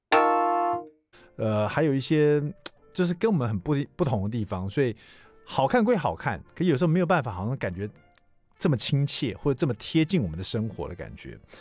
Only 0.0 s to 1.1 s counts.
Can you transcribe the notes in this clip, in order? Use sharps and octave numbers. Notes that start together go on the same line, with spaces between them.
D#3 F4 A5 C#6 E6